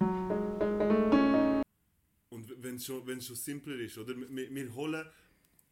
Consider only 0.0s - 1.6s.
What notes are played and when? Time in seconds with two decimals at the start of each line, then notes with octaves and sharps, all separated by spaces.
0.01 F#3
0.30 G#3
0.61 G#3
0.80 G#3
0.90 A3
1.12 C#4
1.34 D#4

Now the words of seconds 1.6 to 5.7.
und wenn es schon, wenn's schon simpler ist, oder? Wir, wir holen,